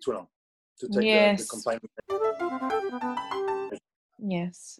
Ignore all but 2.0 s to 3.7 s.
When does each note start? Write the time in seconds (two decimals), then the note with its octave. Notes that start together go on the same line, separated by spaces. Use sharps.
2.09 G4 D5
2.19 A4 E5
2.39 F4 F5
2.50 C4
2.60 C4
2.70 A4 G5
2.81 G4
2.91 B3
3.01 B3 A5
3.17 B5
3.31 G4 C6
3.48 A5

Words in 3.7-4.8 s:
Yes.